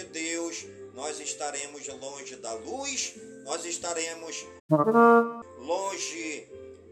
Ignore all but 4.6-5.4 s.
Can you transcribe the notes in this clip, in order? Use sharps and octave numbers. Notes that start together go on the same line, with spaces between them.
D#3
D3
A3
A#3